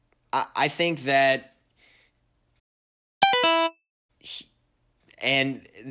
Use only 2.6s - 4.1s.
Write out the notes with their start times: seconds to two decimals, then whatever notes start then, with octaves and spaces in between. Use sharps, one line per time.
3.23 G5
3.33 B4
3.44 E4